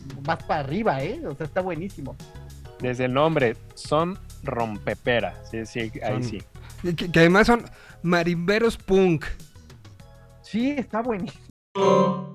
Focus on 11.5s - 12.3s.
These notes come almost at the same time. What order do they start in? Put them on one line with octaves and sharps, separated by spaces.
G3 F#3 C4 D3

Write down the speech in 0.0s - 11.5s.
vas para arriba, ¿eh? O sea, está buenísimo. Desde el nombre, son rompepera, sí, sí, ahí Son- sí. Que, que además son marimberos punk. Sí, está buenísimo.